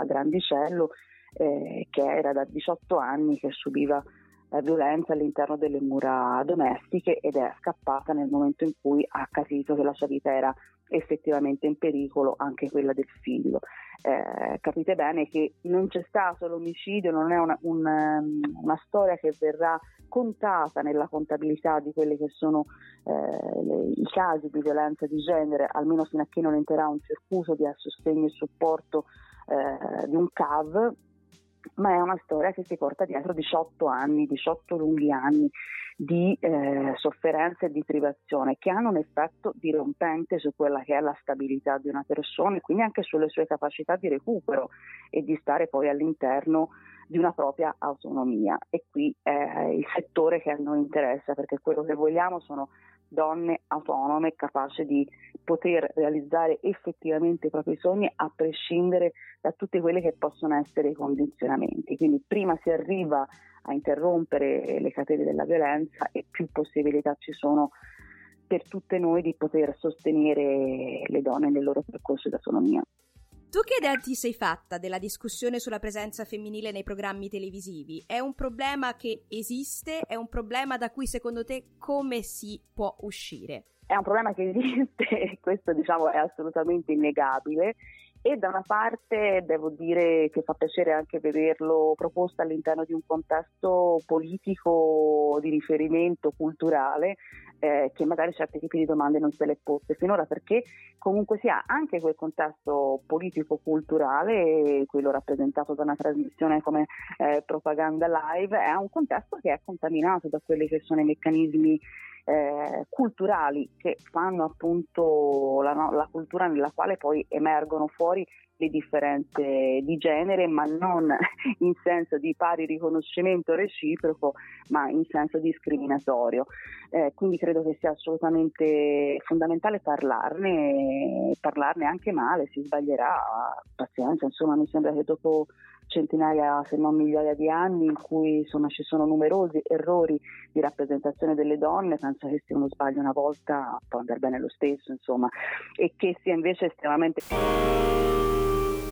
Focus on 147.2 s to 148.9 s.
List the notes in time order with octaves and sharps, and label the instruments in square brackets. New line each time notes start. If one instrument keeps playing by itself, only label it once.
[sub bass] D#1 [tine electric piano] G#3 D#4 [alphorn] A#3 [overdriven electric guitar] G4 C#5